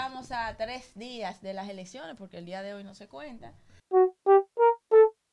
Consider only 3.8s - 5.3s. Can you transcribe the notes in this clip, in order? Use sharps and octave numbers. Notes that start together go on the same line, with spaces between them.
F#4
G4
A#4
A4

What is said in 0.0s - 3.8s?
estamos a tres días de las elecciones, porque el día de hoy no se cuenta.